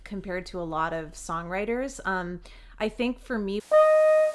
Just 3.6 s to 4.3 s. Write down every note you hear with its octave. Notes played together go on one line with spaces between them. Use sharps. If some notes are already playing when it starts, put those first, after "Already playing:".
D#5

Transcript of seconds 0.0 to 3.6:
compared to a lot of songwriters. Um I think for me